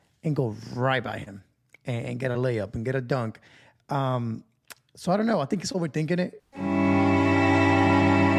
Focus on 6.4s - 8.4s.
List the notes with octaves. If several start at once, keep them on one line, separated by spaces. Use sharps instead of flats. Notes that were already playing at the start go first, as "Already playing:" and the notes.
G2 D#3 G3 C#4 E4